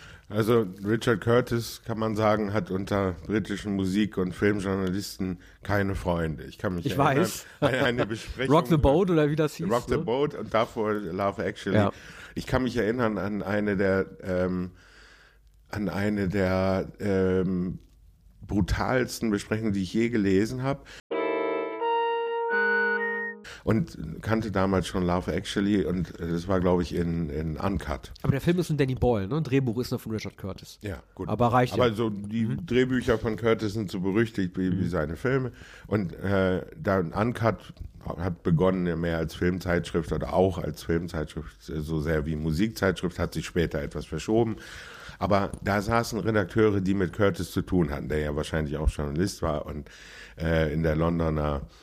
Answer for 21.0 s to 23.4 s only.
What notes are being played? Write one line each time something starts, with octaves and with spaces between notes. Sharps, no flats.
D#2 E4 A4
A#4 A#5
G#3 F#6
A#6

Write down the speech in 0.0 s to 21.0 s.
Also Richard Curtis, kann man sagen, hat unter britischen Musik- und Filmjournalisten keine Freunde. Ich kann mich ich erinnern weiß. an eine Besprechung. Rock the Boat oder wie das hieß. Rock the ne? Boat und davor Love Actually. Ja. Ich kann mich erinnern an eine der ähm, an eine der ähm, brutalsten Besprechungen, die ich je gelesen habe